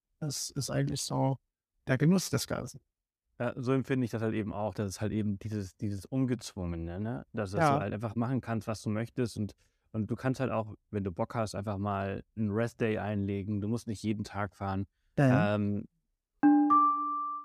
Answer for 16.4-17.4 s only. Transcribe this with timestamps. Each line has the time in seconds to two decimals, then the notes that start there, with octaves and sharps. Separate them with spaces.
16.43 D4
16.70 D6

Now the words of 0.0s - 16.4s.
das ist eigentlich so der Genuss des Ganzen. Ja, so empfinde ich das halt eben auch. Das ist halt eben dieses, dieses Ungezwungene, ne? Dass, dass Ja. du halt einfach machen kannst, was du möchtest und, und du kannst halt auch, wenn du Bock hast, einfach mal einen Rest-Day einlegen. Du musst nicht jeden Tag fahren. Ähm,